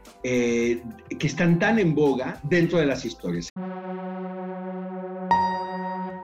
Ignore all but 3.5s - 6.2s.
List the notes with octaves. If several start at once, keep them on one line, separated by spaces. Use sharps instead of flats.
F#3
A#5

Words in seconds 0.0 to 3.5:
eh, que están tan en boga dentro de las historias.